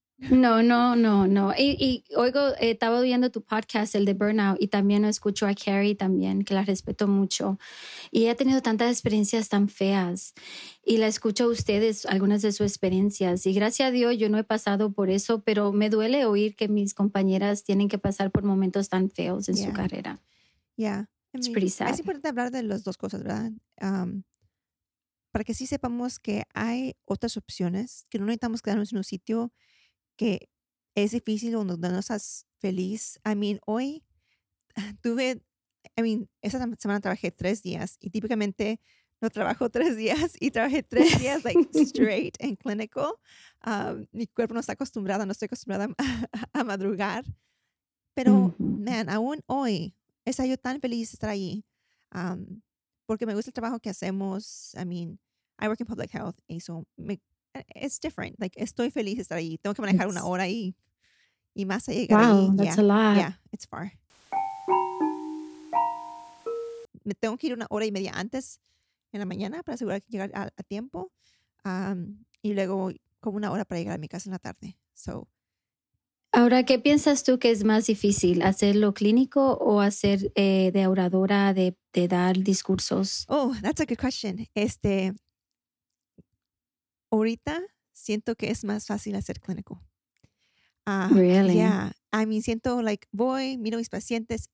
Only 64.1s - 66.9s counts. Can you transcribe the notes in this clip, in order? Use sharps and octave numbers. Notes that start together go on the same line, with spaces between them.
G5 A5
F#4 G5 A#5 B5
D#4 A5
F5 G#5 A#5 B5
A#4